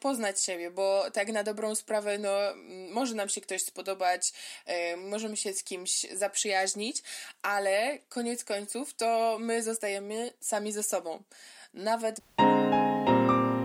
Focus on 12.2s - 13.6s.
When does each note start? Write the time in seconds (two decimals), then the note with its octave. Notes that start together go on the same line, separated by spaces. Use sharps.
12.38 D3 G#3 C4 A#5
12.72 G#5
13.07 A#2 G3 C4 A#5
13.29 D6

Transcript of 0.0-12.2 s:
poznać siebie, bo tak na dobrą sprawę, no, może nam się ktoś spodobać, e, możemy się z kimś zaprzyjaźnić, ale koniec końców to my zostajemy sami ze sobą nawet